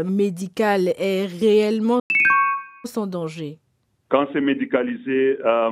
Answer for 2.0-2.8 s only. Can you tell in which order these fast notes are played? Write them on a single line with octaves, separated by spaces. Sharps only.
E7 C#7 D#7 G6 C#6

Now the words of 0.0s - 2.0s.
médical, est réellement